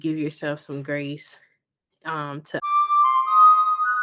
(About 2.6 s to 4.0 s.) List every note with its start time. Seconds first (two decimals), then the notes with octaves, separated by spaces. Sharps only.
2.63 D6
3.02 C6
3.26 D#6
3.85 F#6